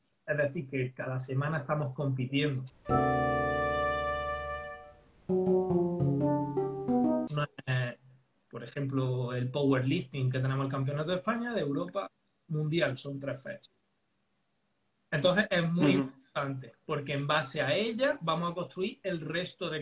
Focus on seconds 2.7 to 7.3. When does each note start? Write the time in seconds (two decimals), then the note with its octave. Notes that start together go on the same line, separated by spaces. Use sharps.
2.89 D2 C3 A3 A#4 D5 F#5 E6
5.29 F#3
5.46 F#3
5.70 F3
6.00 C#3
6.21 D4
6.57 G4
6.88 B3
7.04 D#4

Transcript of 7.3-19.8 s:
No es, por ejemplo, el powerlifting que tenemos el Campeonato de España, de Europa, Mundial, son tres fechas. Entonces es muy importante, porque en base a ella vamos a construir el resto de